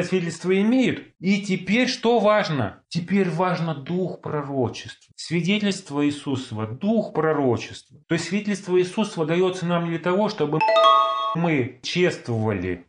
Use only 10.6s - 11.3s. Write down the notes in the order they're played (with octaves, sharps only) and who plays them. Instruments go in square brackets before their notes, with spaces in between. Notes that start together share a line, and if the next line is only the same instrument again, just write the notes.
[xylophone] A5
E5
D#6
C#6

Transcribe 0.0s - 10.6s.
свидетельство имеют. И теперь что важно? Теперь важно дух пророчества. Свидетельство Иисусова, дух пророчества. То есть свидетельство Иисусова дается нам для того, чтобы